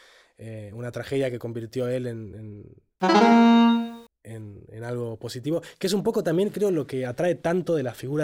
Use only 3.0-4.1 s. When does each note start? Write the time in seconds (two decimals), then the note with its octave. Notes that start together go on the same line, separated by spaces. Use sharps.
3.02 F#3
3.08 E4
3.14 G#3
3.21 A#3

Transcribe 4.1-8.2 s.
algo positivo, que es un poco también, creo, lo que atrae tanto de la figura